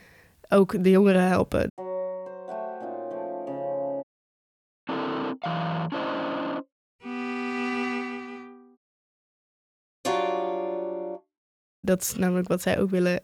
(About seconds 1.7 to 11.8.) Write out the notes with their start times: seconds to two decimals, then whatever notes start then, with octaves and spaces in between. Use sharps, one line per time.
1.78 F#3
2.26 C5
2.48 A3 G4 E5 F#5
2.80 A#2 C#4 D#4 F4
3.11 F3 A3
3.47 C#3
4.89 C4 D4 E4 A4 A#4
5.44 F#2 E3 D5 F5
5.92 C#4 D4 E4 C5 D5 D#5
7.04 B3 G4
10.05 F#3 G3 D4 F4 C#5 D5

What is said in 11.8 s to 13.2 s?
Dat is namelijk wat zij ook willen.